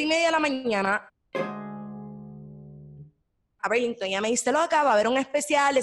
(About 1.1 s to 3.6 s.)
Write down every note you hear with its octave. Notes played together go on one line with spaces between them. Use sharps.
D2 D3 G#3 G#4 C5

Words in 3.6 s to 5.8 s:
a Burlington y ella me dice, loca, va a haber un especial de